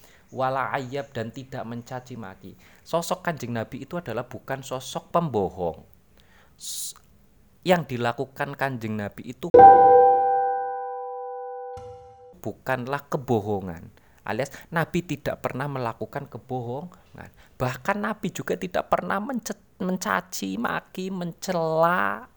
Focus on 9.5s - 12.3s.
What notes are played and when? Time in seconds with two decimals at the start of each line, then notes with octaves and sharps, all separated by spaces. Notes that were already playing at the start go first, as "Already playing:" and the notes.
9.54 B4 G5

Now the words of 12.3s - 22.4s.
bukanlah kebohongan alias Nabi tidak pernah melakukan kebohongan. Bahkan Nabi juga tidak pernah mencaci maki mencela